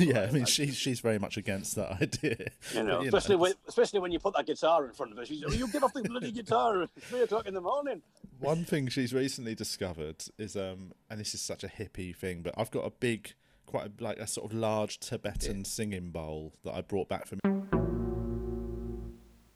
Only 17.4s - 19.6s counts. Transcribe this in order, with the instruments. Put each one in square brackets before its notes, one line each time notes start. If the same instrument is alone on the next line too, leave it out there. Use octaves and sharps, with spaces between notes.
[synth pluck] G3
[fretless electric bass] A1 [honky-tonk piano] A#2 F#3 [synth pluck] E3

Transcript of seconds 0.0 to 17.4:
Yeah, I mean, she's she's very much against that idea. You know, But, especially it's- when especially when you put that guitar in front of her. She's, oh, you give off the bloody guitar at three o'clock in the morning. one thing she's recently discovered is um, and this is such a hippie thing, but I've got a big, quite a, like a sort of large Tibetan singing bowl that I brought back from